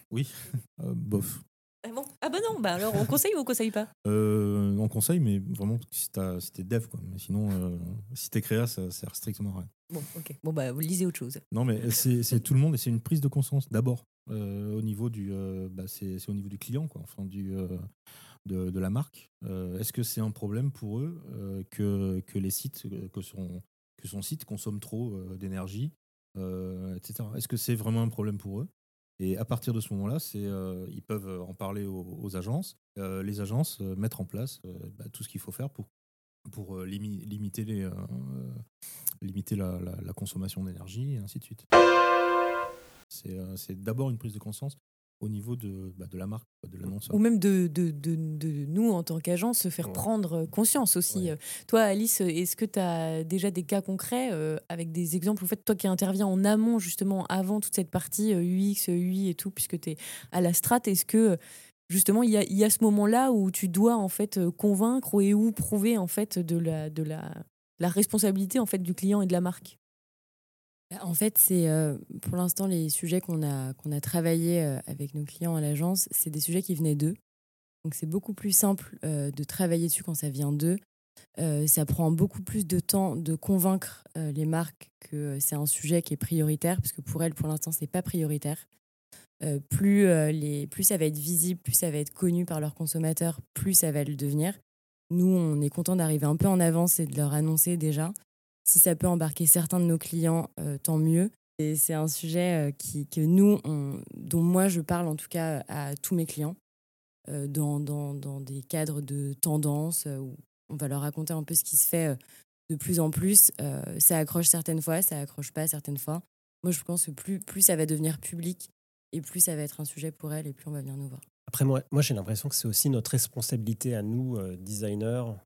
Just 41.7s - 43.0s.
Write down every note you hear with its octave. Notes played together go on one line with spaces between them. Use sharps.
F4 B4 C5 D5 F5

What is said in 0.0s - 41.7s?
Oui, Euh, bof. Ah bon? Ah bah non, bah alors on conseille ou on conseille pas? Euh, on conseille, mais vraiment si t'as- si t'es dev, quoi. Mais sinon, euh, si t'es créa, ça sert strictement à rien. Bon, ok. Bon bah vous lisez autre chose. Non, mais c'est tout le monde et c'est une prise de conscience d'abord euh, au niveau du, euh, bah, c'est au niveau du client, quoi. Enfin, du de, de la marque. Est-ce que c'est un problème pour eux que que les sites, que son que son site consomme trop d'énergie, etc. Est-ce que c'est vraiment un problème pour eux? Et à partir de ce moment-là, c'est euh, ils peuvent en parler aux, agences. Euh, les agences euh, mettre en place bah, tout ce qu'il faut faire pour pour limi- limiter limiter la, consommation d'énergie et ainsi de suite.